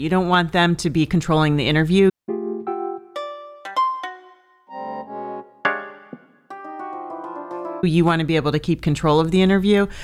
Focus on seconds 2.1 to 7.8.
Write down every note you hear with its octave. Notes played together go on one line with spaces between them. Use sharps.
A3 F4 G4 G#4
F4 G4 F#5 G5 E6
D5
G3
C6
F#4
D2 G3 C4 A#5
B2 G#3 C#4
G#3 D4 G4 C#5 F5
G4
D#4
F#4
F3
E3
F3
D4
F3
E4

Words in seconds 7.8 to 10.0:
You want to be able to keep control of the interview